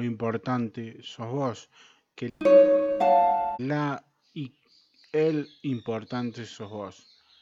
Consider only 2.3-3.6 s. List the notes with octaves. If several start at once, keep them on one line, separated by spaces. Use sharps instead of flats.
D#4 C#5
F5 F#5 A5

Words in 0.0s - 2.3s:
importante sos vos, que